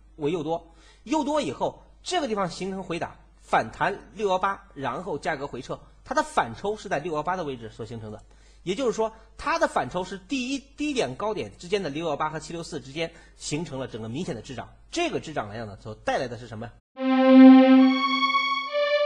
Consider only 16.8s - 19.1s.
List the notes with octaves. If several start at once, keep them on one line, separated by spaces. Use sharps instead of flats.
C4
C#6
D5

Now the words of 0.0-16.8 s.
为又多，又多以后，这个地方形成回档。反弹六幺八，然后价格回撤，它的反抽是在六幺八的位置所形成的，也就是说，它的反抽是第一低点高点之间的六幺八和七六四之间形成了整个明显的滞涨，这个滞涨来讲呢，所带来的是什么？